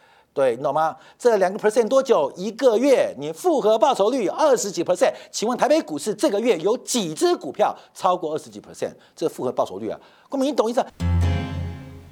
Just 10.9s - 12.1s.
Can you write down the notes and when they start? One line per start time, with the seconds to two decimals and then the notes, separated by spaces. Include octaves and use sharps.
11.00 F2
11.21 C#3 G#3 C4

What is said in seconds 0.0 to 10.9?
对，你懂吗？这两个 percent 多久？一个月，你复合报酬率二十几 percent。请问台北股市这个月有几只股票超过二十几 percent？这复合报酬率啊，公民你懂意思？